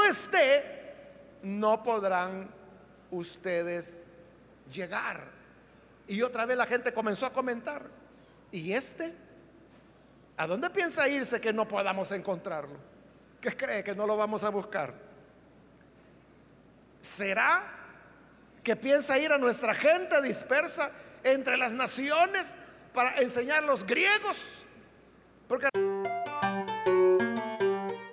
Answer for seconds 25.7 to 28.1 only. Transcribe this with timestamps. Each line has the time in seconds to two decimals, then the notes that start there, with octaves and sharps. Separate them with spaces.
25.75 G3
26.05 F5
26.26 D4
26.42 G3
26.68 A4
26.86 F#3
27.19 A#3
27.36 A3
27.60 G3
27.89 A#4